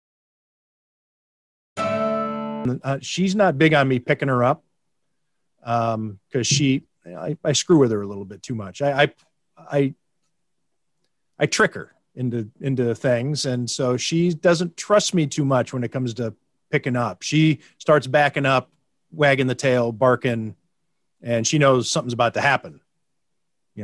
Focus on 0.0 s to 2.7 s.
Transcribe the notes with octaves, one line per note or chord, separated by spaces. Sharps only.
D3 A3 E5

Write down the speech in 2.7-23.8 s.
the. Uh, she's not big on me picking her up because she. I, I screw with her a little bit too much. I, I I I trick her into into things, and so she doesn't trust me too much when it comes to picking up. She starts backing up, wagging the tail, barking, and she knows something's about to happen. You